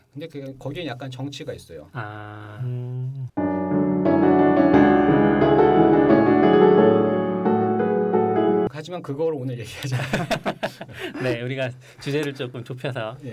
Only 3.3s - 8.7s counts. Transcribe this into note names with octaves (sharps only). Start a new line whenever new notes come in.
F#2 D4
D3 F#3
F#2 C#4 E4
D4 F#4
D3 F#3 D4
C#4 E4
C#2 D4 F#4
C#3 E3 G#3
C#2 E4 G#4
F#4 A4
C#3 E3 G#3
D4 F#4
A2 C#4 E4
D4 F#4
F#3 E4 G#4
G#4
F#4 A4
A2 A4 C#5
F#3
A2 F#4 A4
F#3 G#4 B4
A2 F#4 A4
E4 G#4
F#3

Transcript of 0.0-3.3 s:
근데 그 거기에 약간 정치가 있어요. 아, 음.